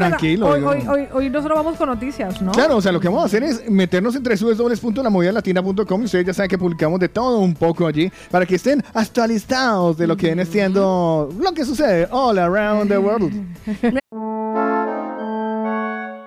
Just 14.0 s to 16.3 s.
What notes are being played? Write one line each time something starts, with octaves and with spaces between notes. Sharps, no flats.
A3
C#4 F4 A4
C4 D#4
A3 G6
C#5 F#5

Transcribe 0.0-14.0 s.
Pues la- Hoy, hoy, hoy, hoy nosotros vamos con noticias, ¿no? Claro, o sea, lo que vamos a hacer es meternos entre www.lamovidalatina.com y ustedes ya saben que publicamos de todo un poco allí para que estén actualizados de lo que viene siendo lo que sucede all around the world. No